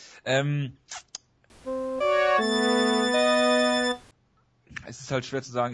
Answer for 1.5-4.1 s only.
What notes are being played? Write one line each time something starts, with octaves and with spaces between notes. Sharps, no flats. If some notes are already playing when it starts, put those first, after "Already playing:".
C4
F#4 C#5 D5
A3 B3 A6
D#5